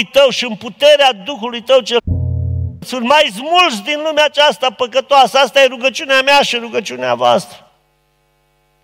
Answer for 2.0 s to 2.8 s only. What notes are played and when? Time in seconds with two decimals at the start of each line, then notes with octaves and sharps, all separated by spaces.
2.07 F2 B2